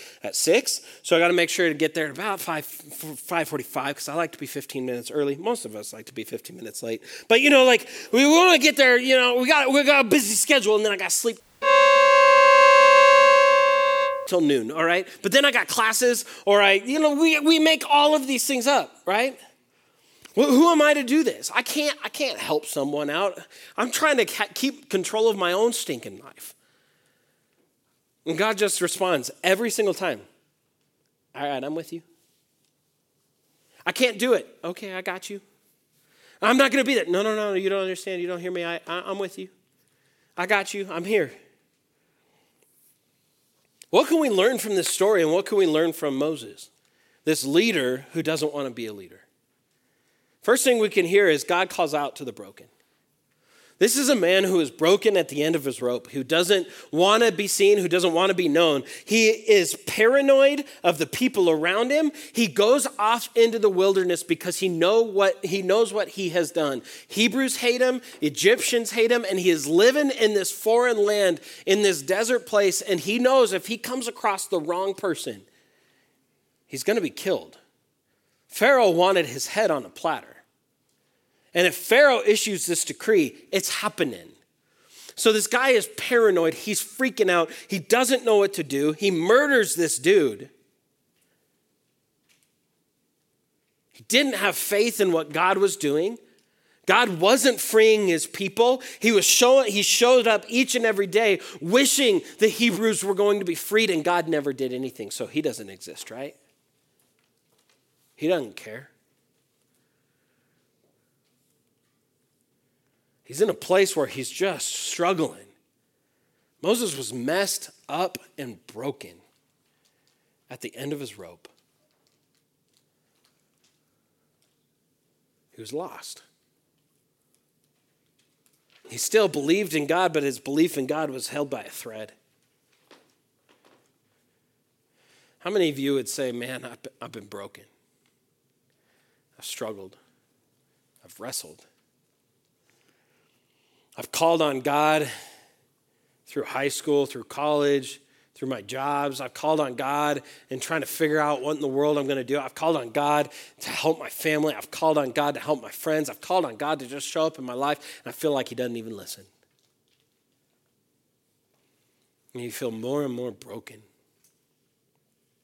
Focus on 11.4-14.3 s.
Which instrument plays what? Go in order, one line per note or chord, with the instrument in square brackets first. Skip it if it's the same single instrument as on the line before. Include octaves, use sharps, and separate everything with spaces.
[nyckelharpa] C5 C#5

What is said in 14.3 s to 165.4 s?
till noon. All right, but then I got classes, or I, you know, we we make all of these things up, right? Well, who am I to do this? I can't. I can't help someone out. I'm trying to keep control of my own stinking life. And God just responds every single time All right, I'm with you. I can't do it. Okay, I got you. I'm not going to be there. No, no, no, you don't understand. You don't hear me. I, I, am with you. I got you. I'm here. What can we learn from this story and what can we learn from Moses, this leader who doesn't want to be a leader? First thing we can hear is God calls out to the broken. This is a man who is broken at the end of his rope, who doesn't want to be seen, who doesn't want to be known. He is paranoid of the people around him. He goes off into the wilderness because he know what he knows what he has done. Hebrews hate him, Egyptians hate him, and he is living in this foreign land in this desert place and he knows if he comes across the wrong person, he's going to be killed. Pharaoh wanted his head on a platter. And if Pharaoh issues this decree, it's happening. So this guy is paranoid. He's freaking out. He doesn't know what to do. He murders this dude. He didn't have faith in what God was doing. God wasn't freeing his people. He was showing he showed up each and every day wishing the Hebrews were going to be freed and God never did anything. So he doesn't exist, right? He doesn't care. He's in a place where he's just struggling. Moses was messed up and broken at the end of his rope. He was lost. He still believed in God, but his belief in God was held by a thread. How many of you would say, Man, I've been broken? I've struggled. I've wrestled. I've called on God through high school, through college, through my jobs. I've called on God and trying to figure out what in the world I'm going to do. I've called on God to help my family. I've called on God to help my friends. I've called on God to just show up in my life, and I feel like He doesn't even listen. And you feel more and more broken.